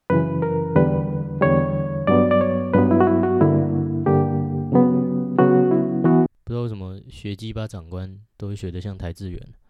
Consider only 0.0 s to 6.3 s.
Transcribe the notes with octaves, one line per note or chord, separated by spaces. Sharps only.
F#2 C#3 E3 B4
A#4
E2 D3 G3 B4
E2 D3 G3 C#5
G2 F#3 B3 D5
D5
C#5
G2 F#3 B3 B4
E4
F#4
E4
F#4
G2 D3 A#3 E4
G2 D3 A#3 G4
C#3 F#3 B3
C#3 F#3 B3 F#4
E4
E3 B3 F#4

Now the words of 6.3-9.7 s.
不知道为什么学鸡巴长官都会学得像台志远，